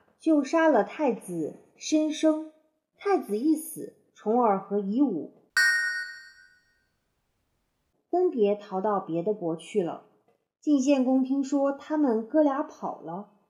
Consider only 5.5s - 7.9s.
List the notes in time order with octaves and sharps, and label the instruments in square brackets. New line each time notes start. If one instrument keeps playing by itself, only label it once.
[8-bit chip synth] F#6 G6 A#6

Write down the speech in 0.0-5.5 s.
就杀了太子申生。太子一死，重耳和夷吾